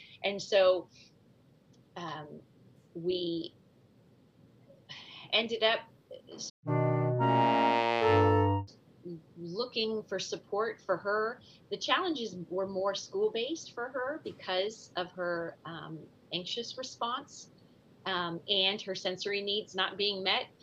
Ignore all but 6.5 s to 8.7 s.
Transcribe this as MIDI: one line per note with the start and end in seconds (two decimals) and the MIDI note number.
6.66 7.50 47
6.66 7.11 51
6.66 7.09 62
7.19 8.42 46
7.19 7.80 56
7.19 7.80 57
7.19 7.80 61
7.19 7.89 82
8.02 8.59 43
8.02 8.44 69
8.02 8.58 82